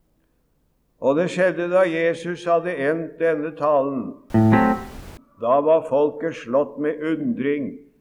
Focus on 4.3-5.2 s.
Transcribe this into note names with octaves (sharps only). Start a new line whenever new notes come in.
A2
F#3 A3 C4 G4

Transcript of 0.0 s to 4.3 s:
Og det skjedde da Jesus hadde endt denne talen.